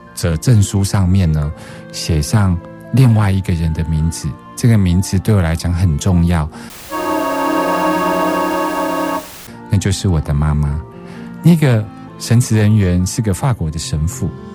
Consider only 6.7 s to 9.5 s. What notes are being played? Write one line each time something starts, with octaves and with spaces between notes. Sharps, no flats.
F#2 F3 D#4 C#5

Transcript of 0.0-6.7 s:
者证书上面呢写上另外一个人的名字？这个名字对我来讲很重要，